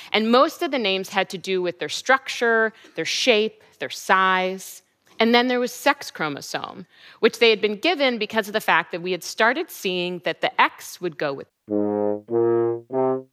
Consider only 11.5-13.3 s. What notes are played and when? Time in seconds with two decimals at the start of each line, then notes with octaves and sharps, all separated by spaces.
11.70 G#2
12.30 A#2
12.91 C3